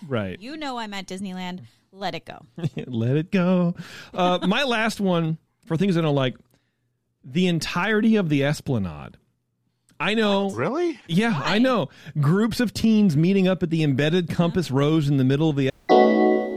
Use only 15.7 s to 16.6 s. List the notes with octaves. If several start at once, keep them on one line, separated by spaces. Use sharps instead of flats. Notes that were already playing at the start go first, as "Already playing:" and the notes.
A3 B3 C#4 D#4 F#4 B6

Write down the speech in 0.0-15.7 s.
Right. You know I'm at Disneyland. Let it go. Let it go. Uh, my last one for things I don't like the entirety of the Esplanade. I know. Really? Yeah, I know. Groups of teens meeting up at the embedded Compass Rose in the middle of the